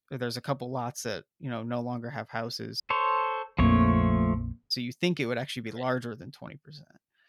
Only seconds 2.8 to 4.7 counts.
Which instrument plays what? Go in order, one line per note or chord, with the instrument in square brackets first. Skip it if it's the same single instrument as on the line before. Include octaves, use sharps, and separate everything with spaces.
[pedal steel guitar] A4 C5 C#5
[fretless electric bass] A#1 F2 A#3 [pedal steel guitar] F3 A3 C#5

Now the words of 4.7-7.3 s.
So you think it would actually be larger than 20%.